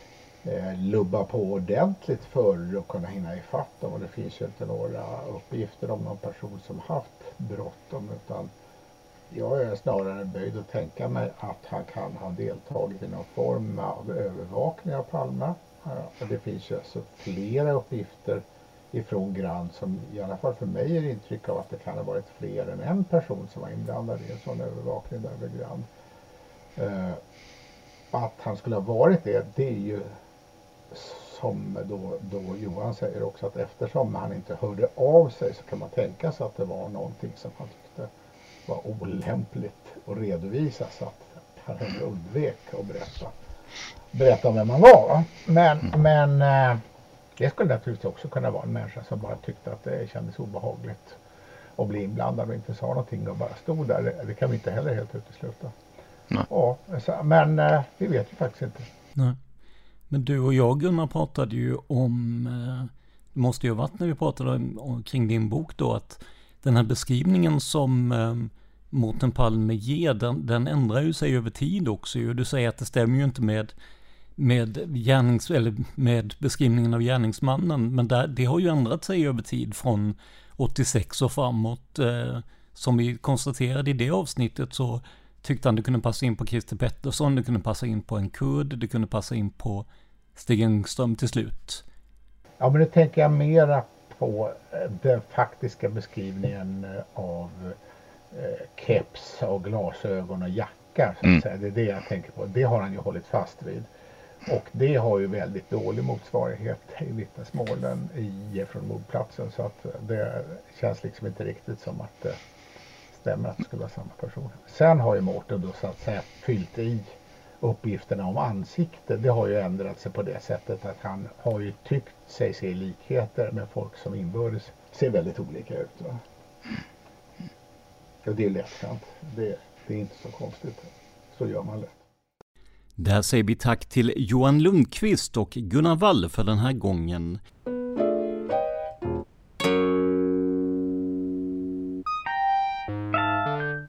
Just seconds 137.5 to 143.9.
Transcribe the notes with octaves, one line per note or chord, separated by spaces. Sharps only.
B3
A3 D4 F4 G#4 D5 E5
B4 C#5 D#5 G5
E1 F4
F#2 C#5
D#6
G5 A#5
G#2
E5 F5 A5
D3
G6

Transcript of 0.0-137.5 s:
eh, lubba på ordentligt för att kunna hinna ifatt dem och det finns ju inte några uppgifter om någon person som haft bråttom utan jag är snarare böjd att tänka mig att han kan ha deltagit i någon form av övervakning av Palme. Eh, och det finns ju alltså flera uppgifter ifrån Grand som i alla fall för mig ger intryck av att det kan ha varit fler än en person som var inblandad i en sån övervakning där vid Grand. Eh, att han skulle ha varit det, det är ju som då, då Johan säger också att eftersom han inte hörde av sig så kan man tänka sig att det var någonting som han tyckte var olämpligt att redovisa så att han undvek att berätta, berätta vem man var. Va? Men, mm. men eh, det skulle naturligtvis också kunna vara en människa som bara tyckte att det kändes obehagligt att bli inblandad och inte sa någonting och bara stod där. Det, det kan vi inte heller helt utesluta. Nej. Ja, men eh, vi vet ju faktiskt inte. Nej. Men du och jag Gunnar pratade ju om, eh, det måste ju ha varit när vi pratade om, kring din bok då, att den här beskrivningen som ehm, Mårten Palme ger, den, den ändrar ju sig över tid också ju. Du säger att det stämmer ju inte med med, gärnings, eller med beskrivningen av gärningsmannen. Men där, det har ju ändrat sig över tid från 86 och framåt. Eh, som vi konstaterade i det avsnittet så tyckte han det kunde passa in på Christer Pettersson, det kunde passa in på en kurd, det kunde passa in på Stig Engström till slut. Ja, men nu tänker jag mera på eh, den faktiska beskrivningen eh, av eh, keps och glasögon och jacka. Så mm. Det är det jag tänker på. Det har han ju hållit fast vid. Och det har ju väldigt dålig motsvarighet i vittnesmålen i, från mordplatsen. Så att det känns liksom inte riktigt som att stämmer att det skulle vara samma person. Sen har ju Mårten då så att säga fyllt i uppgifterna om ansikte. Det har ju ändrat sig på det sättet att han har ju tyckt sig se likheter med folk som inbördes ser väldigt olika ut. Va? Och det är lättsamt. Det, det är inte så konstigt. Så gör man lätt. Där säger vi tack till Johan Lundqvist och Gunnar Wall för den här gången.